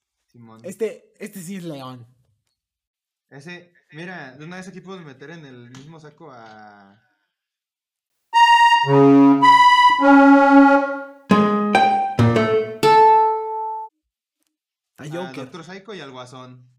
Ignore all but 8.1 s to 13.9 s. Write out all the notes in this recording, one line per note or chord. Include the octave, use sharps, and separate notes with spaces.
A#5
C#3
B5
C#4
G#3
G5
A#2
A3
A4